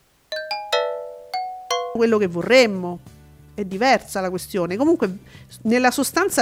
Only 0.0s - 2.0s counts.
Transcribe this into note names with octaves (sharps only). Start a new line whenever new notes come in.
D#5 G6
G#5
B4 D5 E5 A5 E6 B6
F#5
B4 F5 C6 C#6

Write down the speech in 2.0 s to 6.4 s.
quello che vorremmo. È diversa la questione. Comunque, nella sostanza